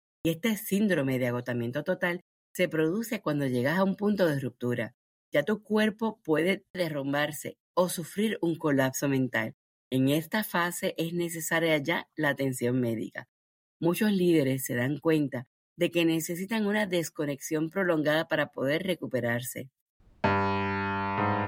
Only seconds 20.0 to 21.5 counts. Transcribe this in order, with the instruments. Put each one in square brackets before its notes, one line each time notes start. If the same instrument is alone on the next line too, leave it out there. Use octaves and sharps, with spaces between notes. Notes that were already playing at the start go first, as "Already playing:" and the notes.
[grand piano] G2
G#2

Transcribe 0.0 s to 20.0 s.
Y este síndrome de agotamiento total se produce cuando llegas a un punto de ruptura ya tu cuerpo puede derrumbarse o sufrir un colapso mental. En esta fase es necesaria ya la atención médica. Muchos líderes se dan cuenta de que necesitan una desconexión prolongada para poder recuperarse.